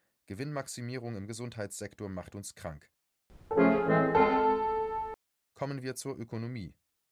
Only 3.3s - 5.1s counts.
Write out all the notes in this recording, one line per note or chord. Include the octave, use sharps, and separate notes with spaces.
A4
C#3 F3 A3 C#4 F4 G#4
A2 E3 G#3 C4
G#3 C4 F4 A4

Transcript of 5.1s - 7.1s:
Kommen wir zur Ökonomie.